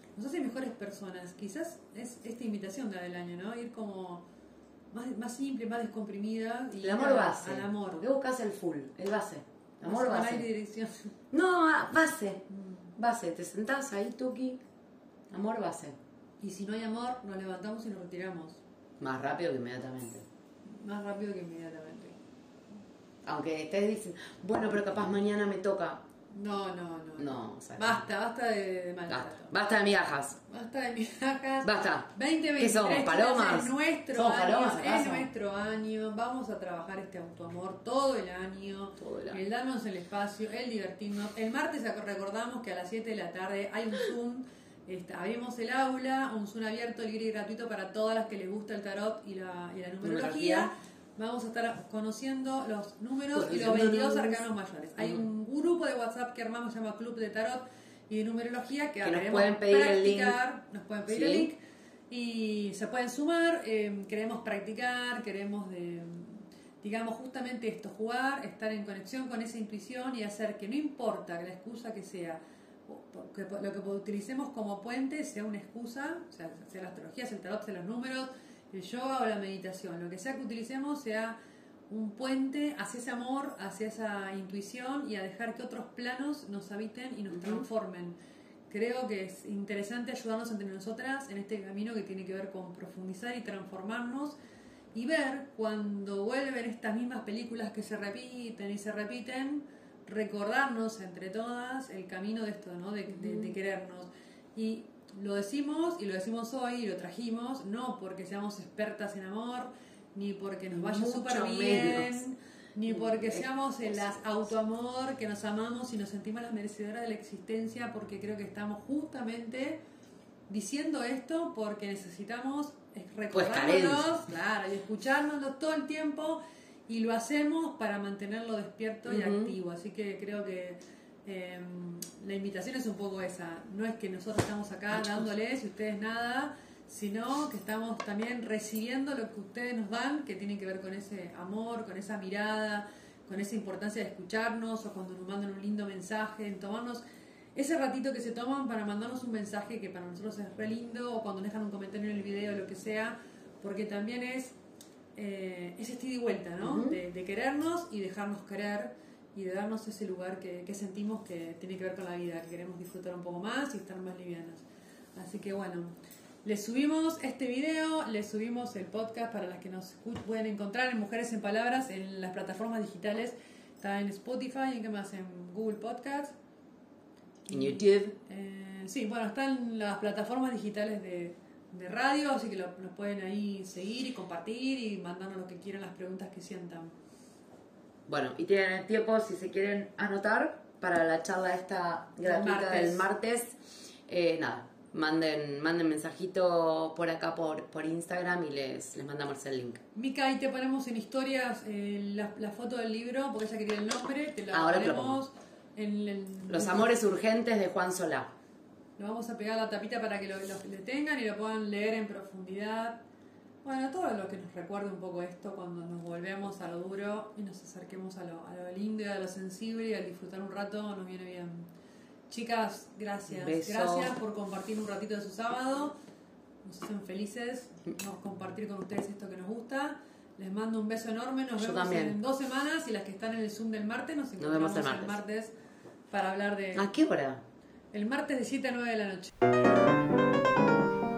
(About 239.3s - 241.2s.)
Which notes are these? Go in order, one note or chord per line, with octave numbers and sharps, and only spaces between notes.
B2 F5
D#5
G3 A#3 C#4 D#5
D5
D3 C5
G3 B3
C5
C3 C#5
C5
D#3 G#3 C#4 E4 B4
A#4
G3
A#3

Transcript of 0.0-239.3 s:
nos hace mejores personas. Quizás es esta invitación del año, ¿no? Ir como más, más simple, más descomprimida. Y el amor base. Al amor. ¿Por qué buscas el full, el base? amor base. dirección. No, base. Mm. Base, te sentás ahí, Tuki, Amor base. Y si no hay amor, nos levantamos y nos retiramos. Más rápido que inmediatamente. Más rápido que inmediatamente. Aunque estés diciendo, bueno, pero capaz mañana me toca. No, no, no. No, o sea, Basta, basta de, de Basta. maltrato. Basta de migajas. Basta de migajas. Basta. 2023 ¿Qué somos, palomas? es nuestro ¿Somos año, palomas, es nuestro año. Vamos a trabajar este autoamor todo el año. Todo el año. El darnos el espacio, el divertirnos. El martes recordamos que a las 7 de la tarde hay un Zoom. Este, abrimos el aula, un Zoom abierto, libre y gratuito para todas las que les gusta el tarot y la, y la numerología. Vamos a estar conociendo los números y los Conociendo 22 números. arcanos mayores. Hay un grupo de WhatsApp que armamos, se llama Club de Tarot y de Numerología, que, Que nos pueden pedir el link. practicar, Nos pueden pedir Sí. el link y se pueden sumar. eh, queremos practicar, queremos de digamos justamente esto, jugar, estar en conexión con esa intuición y hacer que no importa que la excusa que sea, que lo que utilicemos como puente sea una excusa, o sea, sea la astrología, sea el tarot, sea los números, el yoga o la meditación, lo que sea que utilicemos sea un puente hacia ese amor, hacia esa intuición y a dejar que otros planos nos habiten y nos transformen. Creo que es interesante ayudarnos entre nosotras en este camino que tiene que ver con profundizar y transformarnos y ver cuando vuelven estas mismas películas que se repiten y se repiten, recordarnos entre todas el camino de esto, ¿no? de, de- de querernos. Y lo decimos y lo decimos hoy y lo trajimos, no porque seamos expertas en amor, ni porque nos vaya súper menos. bien, ni porque seamos el as- autoamor, que nos amamos y nos sentimos las merecedoras de la existencia, porque creo que estamos justamente diciendo esto porque necesitamos recordárnoslos, carencia. claro, y escuchárnoslo todo el tiempo y lo hacemos para mantenerlo despierto y activo. Así que creo que eh, la invitación es un poco esa. No es que nosotros estamos acá dándoles y ustedes nada, sino que estamos también recibiendo lo que ustedes nos dan, que tiene que ver con ese amor, con esa mirada, con esa importancia de escucharnos o cuando nos mandan un lindo mensaje, en tomarnos ese ratito que se toman para mandarnos un mensaje que para nosotros es re lindo o cuando dejan un comentario en el video o lo que sea, porque también es eh, ese estilo y vuelta, ¿no? De, de querernos y dejarnos querer y de darnos ese lugar que, que sentimos que tiene que ver con la vida, que queremos disfrutar un poco más y estar más livianas. Así que bueno, les subimos este video, les subimos el podcast para las que nos pueden encontrar en Mujeres en Palabras en las plataformas digitales. Está en Spotify, ¿en qué más? En Google Podcast. En YouTube. Eh, sí, bueno, están las plataformas digitales de, de radio, así que lo- nos pueden ahí seguir y compartir y mandarnos lo que quieran, las preguntas que sientan. Bueno, y tienen el tiempo si se quieren anotar para la charla esta gratuita martes. del martes. Eh, nada, manden, manden mensajito por acá por, por Instagram y les, les mandamos el link. Mica, ahí te ponemos en historias eh, la, la foto del libro, porque ella quería el nombre, te la Ahora ponemos en el... Los amores urgentes de Juan Solá. Lo vamos a pegar a la tapita para que lo, lo- tengan y lo puedan leer en profundidad. Bueno, todo lo que nos recuerde un poco esto cuando nos volvemos a lo duro y nos acerquemos a lo, a lo lindo y a lo sensible y al disfrutar un rato nos viene bien. Chicas, gracias. Beso. Gracias por compartir un ratito de su sábado. Nos hacen felices vamos a compartir con ustedes esto que nos gusta. Les mando un beso enorme. Nos Yo vemos también. en dos semanas y las que están en el Zoom del martes nos Nos vemos encontramos el el martes para hablar de... ¿A qué hora? El martes de 7 a 9 de la noche.